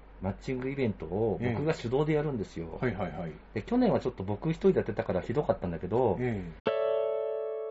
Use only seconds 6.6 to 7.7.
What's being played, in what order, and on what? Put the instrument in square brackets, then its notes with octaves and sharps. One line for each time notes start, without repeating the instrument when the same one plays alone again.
[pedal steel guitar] A4 C#5 D5 E5 E6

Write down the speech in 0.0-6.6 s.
マッチングイベントをええ。僕が主導でやるんですよ。えはいはいはい。で去年はちょっと僕一人でやってたからひどかったんだけど、え